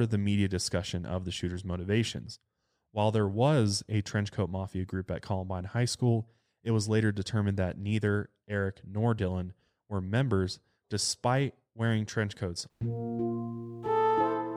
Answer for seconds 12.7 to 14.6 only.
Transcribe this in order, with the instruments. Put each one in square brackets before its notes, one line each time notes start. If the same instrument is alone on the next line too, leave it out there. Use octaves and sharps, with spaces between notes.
[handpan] A#2 A#3
F4
[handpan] G#4 [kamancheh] A4
[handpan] E4 C5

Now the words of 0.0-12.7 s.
of the media discussion of the shooter's motivations. While there was a trenchcoat mafia group at Columbine High School, it was later determined that neither Eric nor Dylan were members despite wearing trench coats